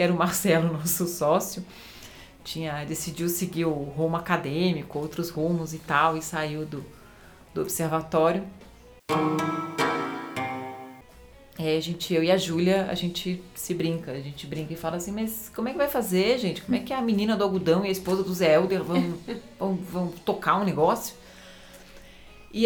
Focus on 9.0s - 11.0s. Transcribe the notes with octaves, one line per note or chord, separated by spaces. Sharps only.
D#3 E3 F#3
E4
B3 C#4 E4 G4 A#4
C3